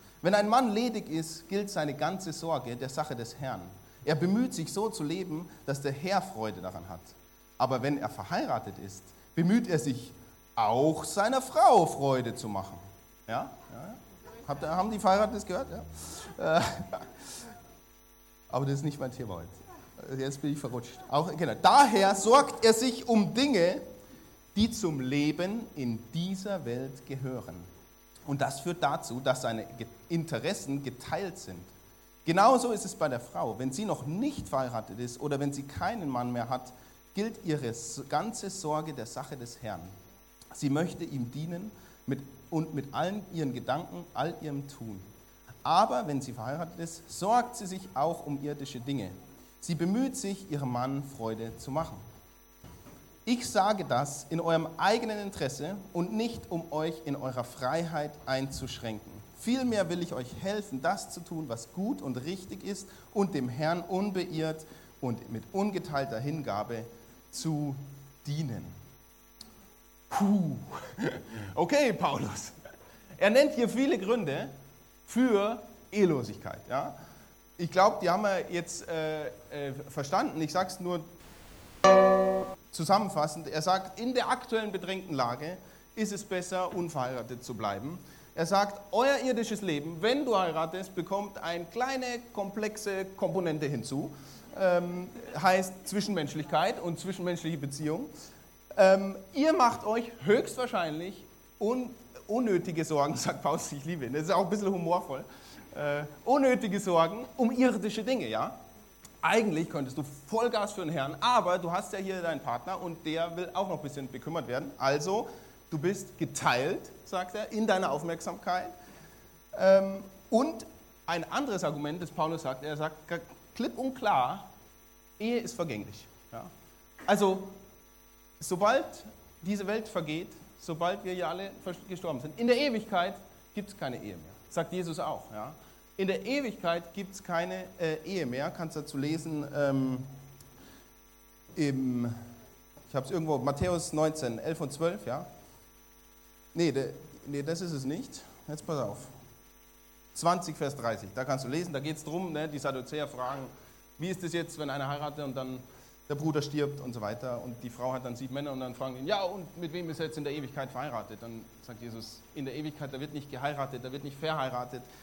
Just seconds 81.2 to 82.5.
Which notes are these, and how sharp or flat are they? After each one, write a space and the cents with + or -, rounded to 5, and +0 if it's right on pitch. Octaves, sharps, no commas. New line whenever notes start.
F#3 +30 B3 +30 D5 -30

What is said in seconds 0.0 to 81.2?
Wenn ein Mann ledig ist, gilt seine ganze Sorge der Sache des Herrn. Er bemüht sich so zu leben, dass der Herr Freude daran hat. Aber wenn er verheiratet ist, bemüht er sich auch seiner Frau Freude zu machen. Ja? ja? Habt, haben die Verheirateten das gehört? Ja? Äh, aber das ist nicht mein Thema heute. Jetzt bin ich verrutscht. Auch, genau. Daher sorgt er sich um Dinge, die zum Leben in dieser Welt gehören. Und das führt dazu, dass seine Interessen geteilt sind. Genauso ist es bei der Frau. Wenn sie noch nicht verheiratet ist oder wenn sie keinen Mann mehr hat, gilt ihre ganze Sorge der Sache des Herrn. Sie möchte ihm dienen mit, und mit allen ihren Gedanken, all ihrem Tun. Aber wenn sie verheiratet ist, sorgt sie sich auch um irdische Dinge. Sie bemüht sich, ihrem Mann Freude zu machen. Ich sage das in eurem eigenen Interesse und nicht, um euch in eurer Freiheit einzuschränken. Vielmehr will ich euch helfen, das zu tun, was gut und richtig ist und dem Herrn unbeirrt und mit ungeteilter Hingabe zu dienen. Puh. Okay, Paulus. Er nennt hier viele Gründe für Ehelosigkeit. Ja? Ich glaube, die haben wir jetzt äh, äh, verstanden. Ich sage es nur